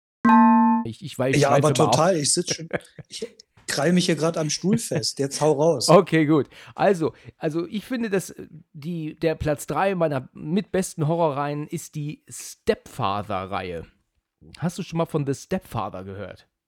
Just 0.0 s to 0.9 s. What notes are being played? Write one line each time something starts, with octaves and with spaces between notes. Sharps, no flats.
A#3 A5